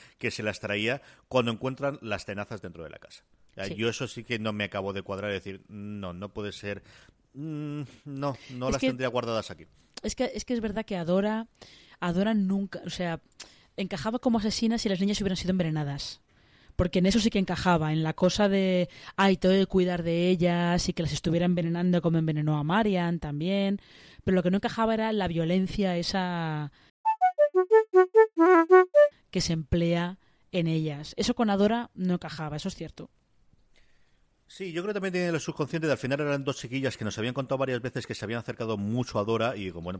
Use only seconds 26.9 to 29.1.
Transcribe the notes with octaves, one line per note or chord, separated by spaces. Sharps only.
A5
F#5
D5
F#4
A4
F#4
A4
E4
F#4
E4
F#4
D5